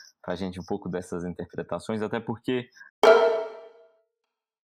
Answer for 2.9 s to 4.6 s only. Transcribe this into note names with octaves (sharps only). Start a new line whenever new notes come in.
A4 A#4 E5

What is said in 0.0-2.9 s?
para a gente um pouco dessas interpretações, até porque